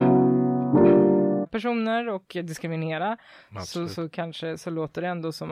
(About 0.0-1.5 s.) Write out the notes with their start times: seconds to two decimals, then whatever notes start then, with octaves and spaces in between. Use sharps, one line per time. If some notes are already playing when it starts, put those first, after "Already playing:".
Already playing: C#3 F#3 B3 E4
0.73 D3 G3 A#3 D4 F4